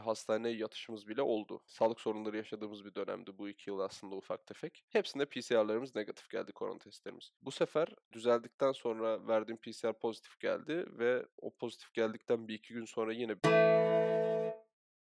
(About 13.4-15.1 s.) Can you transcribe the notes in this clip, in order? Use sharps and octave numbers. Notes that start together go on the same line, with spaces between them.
E3 A3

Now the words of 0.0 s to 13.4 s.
hastaneye yatışımız bile oldu. Sağlık sorunları yaşadığımız bir dönemdi bu iki yıl aslında ufak tefek. Hepsinde PCR'larımız negatif geldi korona testlerimiz. Bu sefer düzeldikten sonra verdiğim PCR pozitif geldi ve o pozitif geldikten bir iki gün sonra yine